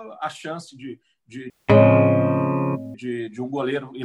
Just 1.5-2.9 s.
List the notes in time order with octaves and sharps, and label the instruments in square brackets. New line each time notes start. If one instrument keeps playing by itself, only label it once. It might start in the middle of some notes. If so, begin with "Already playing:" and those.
[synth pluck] A2 [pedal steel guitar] C#3 F3 [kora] G#3 [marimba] C4 C#5 D#5